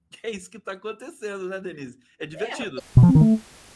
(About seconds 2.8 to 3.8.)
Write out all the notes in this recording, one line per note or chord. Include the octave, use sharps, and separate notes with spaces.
B2
F3
C4
D#3
A3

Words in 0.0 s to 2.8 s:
Que é isso que está acontecendo, né, Denise? É divertido.